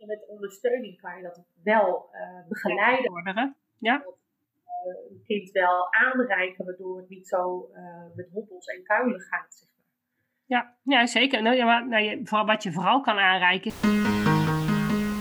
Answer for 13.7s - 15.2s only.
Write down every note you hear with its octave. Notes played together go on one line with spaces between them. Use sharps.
G#3
G#2
D#3
D#3
G#3
G#3